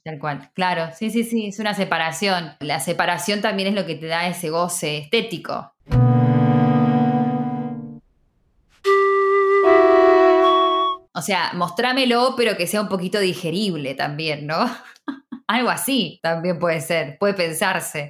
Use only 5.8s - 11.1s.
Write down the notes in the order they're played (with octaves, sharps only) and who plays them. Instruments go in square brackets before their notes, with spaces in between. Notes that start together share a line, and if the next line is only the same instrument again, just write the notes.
[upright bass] B2 C#4 [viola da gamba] D3 A#3 [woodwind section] B3
[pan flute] G4
[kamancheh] E4 F#4
[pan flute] C#6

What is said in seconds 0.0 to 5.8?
Tal cual. Claro, sí, sí, sí, es una separación. La separación también es lo que te da ese goce estético.